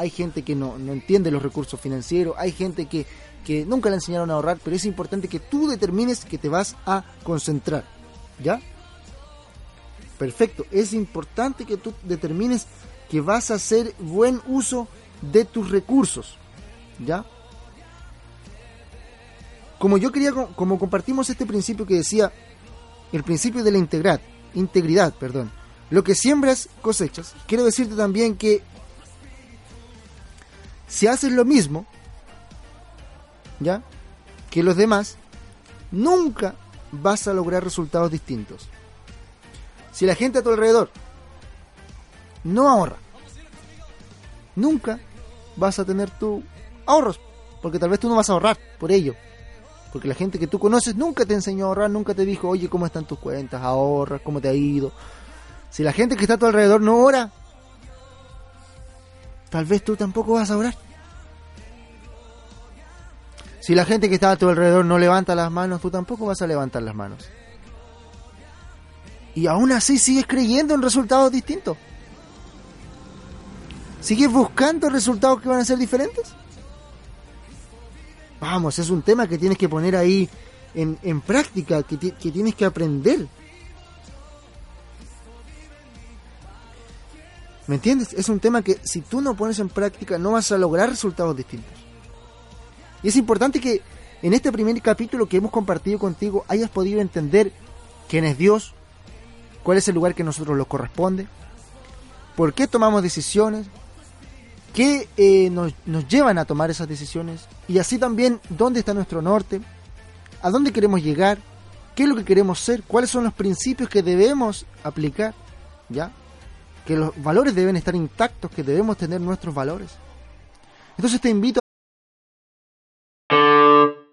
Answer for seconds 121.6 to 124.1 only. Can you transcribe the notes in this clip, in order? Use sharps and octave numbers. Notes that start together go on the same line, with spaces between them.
D3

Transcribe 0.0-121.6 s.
hay gente que no, no entiende los recursos financieros, hay gente que, que nunca le enseñaron a ahorrar, pero es importante que tú determines que te vas a concentrar. ¿Ya? Perfecto, es importante que tú determines que vas a hacer buen uso de tus recursos. ¿Ya? Como yo quería, co- como compartimos este principio que decía, el principio de la integridad, integridad, perdón. Lo que siembras cosechas. Quiero decirte también que si haces lo mismo, ¿ya? Que los demás, nunca vas a lograr resultados distintos. Si la gente a tu alrededor no ahorra, nunca vas a tener tu ahorros, porque tal vez tú no vas a ahorrar por ello. Porque la gente que tú conoces nunca te enseñó a ahorrar, nunca te dijo, oye, ¿cómo están tus cuentas? Ahorra, ¿cómo te ha ido? Si la gente que está a tu alrededor no ora, tal vez tú tampoco vas a orar. Si la gente que está a tu alrededor no levanta las manos, tú tampoco vas a levantar las manos. Y aún así sigues creyendo en resultados distintos. ¿Sigues buscando resultados que van a ser diferentes? Vamos, es un tema que tienes que poner ahí en, en práctica, que, que tienes que aprender. ¿Me entiendes? Es un tema que si tú no pones en práctica no vas a lograr resultados distintos. Y es importante que en este primer capítulo que hemos compartido contigo hayas podido entender quién es Dios, cuál es el lugar que a nosotros nos corresponde, por qué tomamos decisiones, qué eh, nos, nos llevan a tomar esas decisiones. Y así también dónde está nuestro norte, a dónde queremos llegar, qué es lo que queremos ser, cuáles son los principios que debemos aplicar, ¿ya? Que los valores deben estar intactos, que debemos tener nuestros valores. Entonces te invito